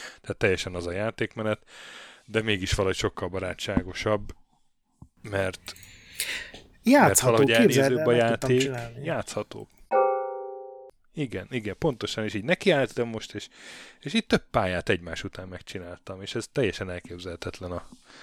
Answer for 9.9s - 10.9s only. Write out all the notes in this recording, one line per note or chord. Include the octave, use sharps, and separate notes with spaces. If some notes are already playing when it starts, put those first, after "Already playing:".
G4 G#4 B4 C5 G5 A#5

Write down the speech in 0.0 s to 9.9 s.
Tehát teljesen az a játékmenet, de mégis valahogy sokkal barátságosabb, mert mert Játszható, valahogy képzeld elnézőbb a játék. Játszható.